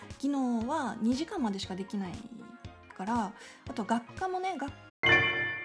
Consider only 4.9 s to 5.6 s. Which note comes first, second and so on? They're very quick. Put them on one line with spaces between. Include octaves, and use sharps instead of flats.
C7 F#7 A6 D7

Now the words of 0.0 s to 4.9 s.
技能は2時間までしかできない からあと学科もね学